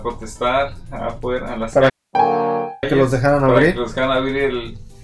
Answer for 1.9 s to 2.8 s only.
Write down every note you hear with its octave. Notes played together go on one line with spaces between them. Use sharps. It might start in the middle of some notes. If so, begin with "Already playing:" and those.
D3 F#3 A#3 G5 G#5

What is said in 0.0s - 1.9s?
protestar afuera en las Para